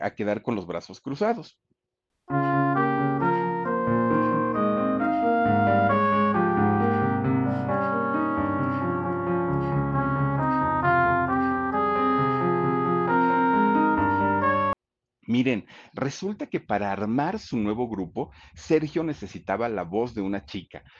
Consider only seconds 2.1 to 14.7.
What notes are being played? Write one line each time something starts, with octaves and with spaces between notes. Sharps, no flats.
C#3 F4
C#3
A#3 G4
C#3
F3 A#4
F3
A#3 C5
A#2
D#3
D#3
G#3 D#5
C4
D#4 F5
A#3
G#2
G3
G#3 C#5
G#3
F3 G4
G#2
A#3
C3
C3
G3
G3 C#4
A#3
D#4
G2
C3
F3
F3 C#4
F3
C#2
C#2
C3 C#4
C#2
C4 D#4
F2
C3 F4
F2
C4 G4
C4
G3 G#4
C4
C3
F3
C3
F3
C4 A#4
C4
G#3
D#4
G2 A#4
G3
G3 C#5